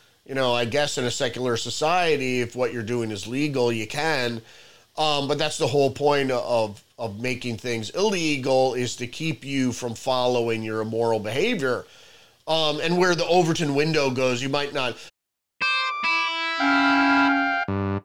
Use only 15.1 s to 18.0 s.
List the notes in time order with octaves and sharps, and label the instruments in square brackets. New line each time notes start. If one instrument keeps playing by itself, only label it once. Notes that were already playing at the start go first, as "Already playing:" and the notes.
[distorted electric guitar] C5 [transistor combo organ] D6
[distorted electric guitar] E4
[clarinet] C#4 [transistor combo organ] F5 G5
[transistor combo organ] G2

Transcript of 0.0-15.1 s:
you know, I guess in a secular society, if what you're doing is legal, you can. Um, but that's the whole point of of making things illegal is to keep you from following your immoral behavior. Um, and where the Overton window goes, you might not.